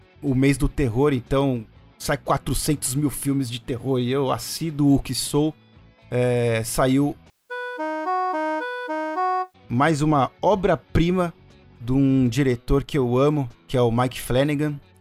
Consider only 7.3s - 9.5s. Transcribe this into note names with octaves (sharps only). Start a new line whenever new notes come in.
B4
D#4
F#4
D#4
B4
D#4
F#4